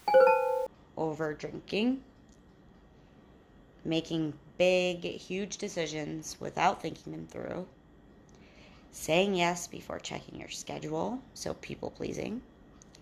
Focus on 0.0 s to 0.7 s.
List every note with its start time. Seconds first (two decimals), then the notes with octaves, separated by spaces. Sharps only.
0.08 G#5
0.14 C5
0.20 B4
0.27 A5